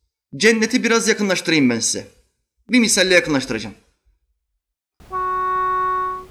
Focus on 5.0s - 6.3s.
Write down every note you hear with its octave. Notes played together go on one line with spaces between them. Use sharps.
F#4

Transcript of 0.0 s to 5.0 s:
Cenneti biraz yakınlaştırayım ben size. Bir misalle yakınlaştıracağım.